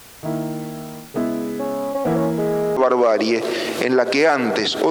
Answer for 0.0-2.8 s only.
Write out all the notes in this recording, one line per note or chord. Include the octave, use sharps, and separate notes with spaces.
D#3 A#3 E4
C#3 G#3 B3 E4
C#4
C#4
E3 A#3 B3 E4
C#4
G#3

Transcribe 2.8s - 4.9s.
barbarie en la que antes o